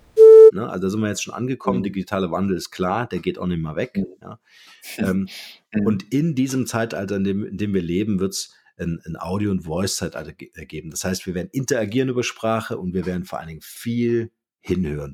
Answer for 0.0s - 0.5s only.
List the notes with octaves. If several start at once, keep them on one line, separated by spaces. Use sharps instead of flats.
A4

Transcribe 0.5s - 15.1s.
Ne? Also da sind wir jetzt schon angekommen, mhm. digitale Wandel ist klar, der geht auch nicht mehr weg. Mhm. Ja? Ähm, mhm. Und in diesem Zeitalter, in dem, in dem wir leben, wird's ein, ein Audio- und Voice-Zeitalter ergeben. Das heißt, wir werden interagieren über Sprache und wir werden vor allen Dingen viel hinhören